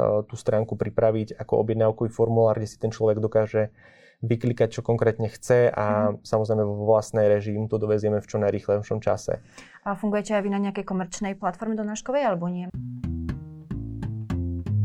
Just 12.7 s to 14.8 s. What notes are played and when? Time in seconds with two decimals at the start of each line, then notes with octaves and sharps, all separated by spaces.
12.74 B2
13.04 E2
13.29 D#3
13.71 A1
14.02 A2
14.30 F2
14.66 G#2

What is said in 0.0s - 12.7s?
tú stránku pripraviť ako objednávkový formulár, kde si ten človek dokáže vyklikať, čo konkrétne chce a mm. samozrejme vo vlastnej režii mu to dovezieme v čo najrýchlejšom čase. A fungujete aj vy na nejakej komerčnej platforme donáškovej alebo nie?